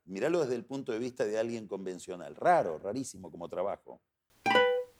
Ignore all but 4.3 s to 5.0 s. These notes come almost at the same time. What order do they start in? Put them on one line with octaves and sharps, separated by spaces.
G5 B5 B4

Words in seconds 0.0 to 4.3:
Míralo desde el punto de vista de alguien convencional. Raro, rarísimo como trabajo.